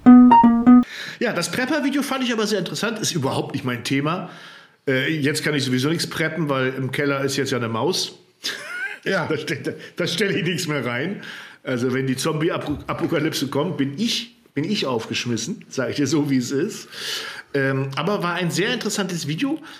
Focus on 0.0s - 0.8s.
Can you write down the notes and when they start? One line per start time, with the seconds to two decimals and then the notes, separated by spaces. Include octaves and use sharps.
0.06 B3
0.31 A#5
0.44 A#3
0.67 B3